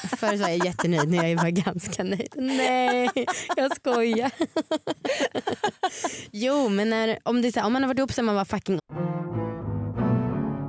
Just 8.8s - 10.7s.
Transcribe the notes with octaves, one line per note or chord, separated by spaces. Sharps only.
D#3 F3
A1 E3
G#1 E2
A#1 G2 B2 F#3 A3 B3
G#1 D2 C#3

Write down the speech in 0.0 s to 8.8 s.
Förut var jag jättenöjd, nu är jag bara ganska nöjd. Nej, jag skojar. jo men när, om, det här, om man har varit ihop sedan man var fucking